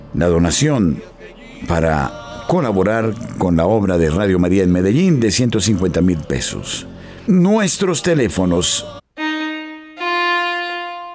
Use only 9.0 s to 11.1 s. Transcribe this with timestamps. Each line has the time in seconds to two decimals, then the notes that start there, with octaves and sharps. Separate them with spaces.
9.18 D#4
9.98 F4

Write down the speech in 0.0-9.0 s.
La donación para colaborar con la obra de Radio María en Medellín de 150 mil pesos. Nuestros teléfonos